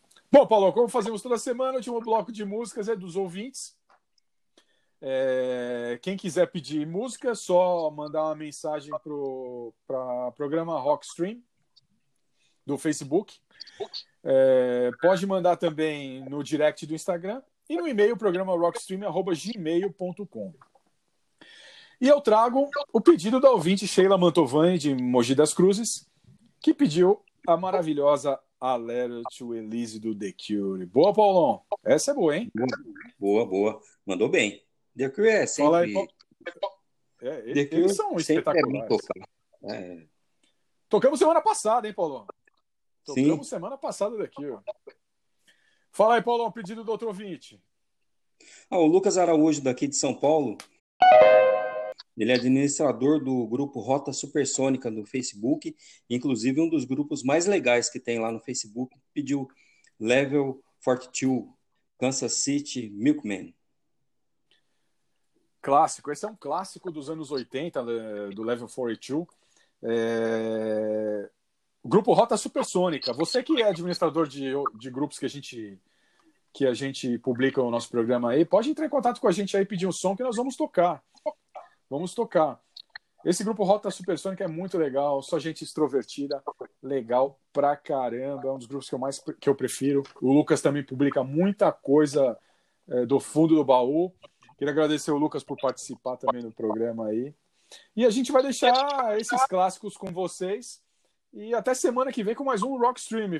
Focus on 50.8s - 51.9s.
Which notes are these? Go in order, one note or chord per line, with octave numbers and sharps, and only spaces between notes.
F#5
D#5
C5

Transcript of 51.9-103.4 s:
ele é administrador do grupo Rota Supersônica no Facebook, inclusive um dos grupos mais legais que tem lá no Facebook, pediu Level 42, Kansas City Milkman. Clássico, esse é um clássico dos anos 80, né, do Level 42. É... Grupo Rota Supersônica. Você que é administrador de, de grupos que a gente que a gente publica o nosso programa aí, pode entrar em contato com a gente aí, pedir um som que nós vamos tocar. Vamos tocar. Esse grupo Rota Supersônica é muito legal, só gente extrovertida, legal pra caramba, é um dos grupos que eu mais que eu prefiro. O Lucas também publica muita coisa é, do fundo do baú. Queria agradecer o Lucas por participar também do programa aí. E a gente vai deixar esses clássicos com vocês. E até semana que vem com mais um Rock Stream.